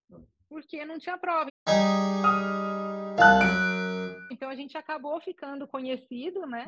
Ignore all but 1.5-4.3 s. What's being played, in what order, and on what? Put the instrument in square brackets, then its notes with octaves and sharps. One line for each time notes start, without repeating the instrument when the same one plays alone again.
[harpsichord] G3 D#4 G#4
[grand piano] D#6 F6
[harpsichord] C2 A5 [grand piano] F5 F#6
[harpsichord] F#2 [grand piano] D7